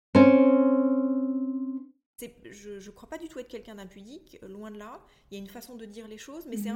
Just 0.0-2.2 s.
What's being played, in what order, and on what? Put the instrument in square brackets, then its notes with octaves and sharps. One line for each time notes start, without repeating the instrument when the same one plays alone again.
[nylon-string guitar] C4 C#4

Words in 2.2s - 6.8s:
Je ne crois pas du tout être quelqu'un d'impudique, loin de là. Il y a une façon de dire les choses, mais c'est mhm.